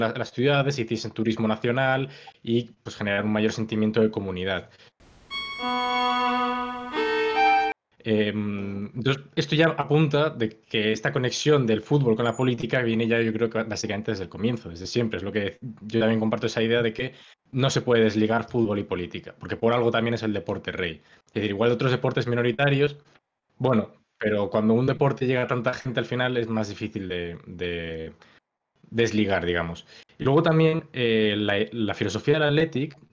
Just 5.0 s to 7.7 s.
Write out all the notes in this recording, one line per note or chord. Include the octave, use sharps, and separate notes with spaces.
C#6
B3
D#4 A4
G5